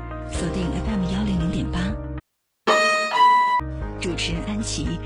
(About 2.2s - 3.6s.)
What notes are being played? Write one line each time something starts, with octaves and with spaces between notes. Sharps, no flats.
D#5
B5